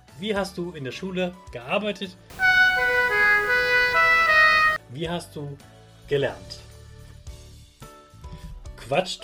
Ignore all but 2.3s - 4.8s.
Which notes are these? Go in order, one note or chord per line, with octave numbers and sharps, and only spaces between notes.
F#5
B4
G#4
B4
E5
D#5